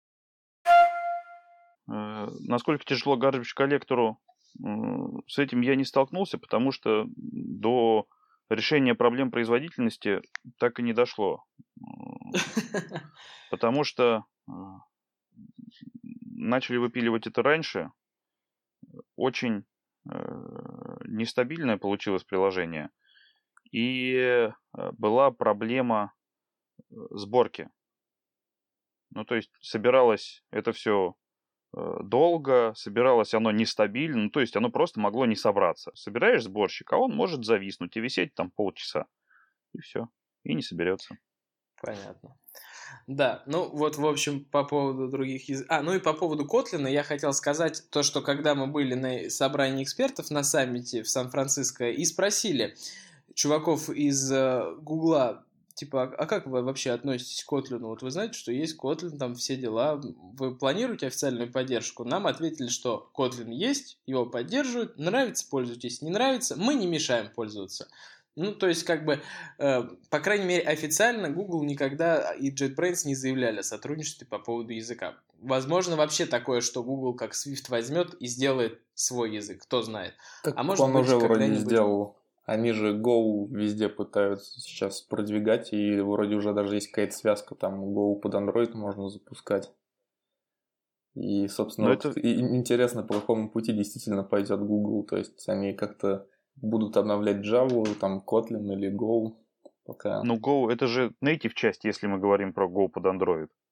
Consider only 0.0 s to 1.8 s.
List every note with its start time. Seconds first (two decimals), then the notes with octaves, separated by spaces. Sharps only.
0.67 F5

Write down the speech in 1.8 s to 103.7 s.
Э, насколько тяжело garbage коллектору, с этим я не столкнулся, потому что до решения проблем производительности так и не дошло. Потому что э, начали выпиливать это раньше. Очень э, нестабильное получилось приложение. И была проблема сборки. Ну, то есть собиралось это все Э, долго, собиралось оно нестабильно, ну, то есть оно просто могло не собраться. Собираешь сборщик, а он может зависнуть и висеть там полчаса. И все. И не соберется. Понятно. Да, ну вот, в общем, по поводу других языков. А, ну и по поводу Котлина я хотел сказать то, что когда мы были на собрании экспертов на саммите в Сан-Франциско и спросили чуваков из э, Гугла, типа, а, а как вы вообще относитесь к Котлину? Вот вы знаете, что есть Котлин, там все дела. Вы планируете официальную поддержку? Нам ответили, что Котлин есть, его поддерживают, нравится, пользуйтесь, не нравится, мы не мешаем пользоваться. Ну, то есть, как бы, э, по крайней мере, официально Google никогда и JetBrains не заявляли о сотрудничестве по поводу языка. Возможно, вообще такое, что Google как Swift возьмет и сделает свой язык, кто знает. Так а может он быть, уже вроде сделал. Они же Go везде пытаются сейчас продвигать, и вроде уже даже есть какая-то связка, там Go под Android можно запускать. И, собственно, вот это... и интересно, по какому пути действительно пойдет Google. То есть они как-то будут обновлять Java, там Kotlin или Go. Пока... Ну, Go это же native часть, если мы говорим про Go под Android.